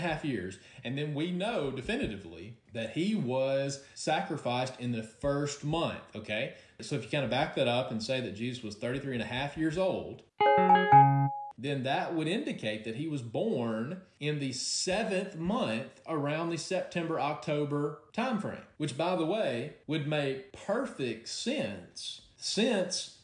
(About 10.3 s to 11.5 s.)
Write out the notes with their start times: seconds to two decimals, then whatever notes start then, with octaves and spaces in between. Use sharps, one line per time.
10.41 G#4
10.46 C#5
10.58 F#3
10.69 G#5
10.75 G#4
10.92 C#3 G#5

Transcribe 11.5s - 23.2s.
then that would indicate that he was born in the seventh month around the September October timeframe, which by the way would make perfect sense since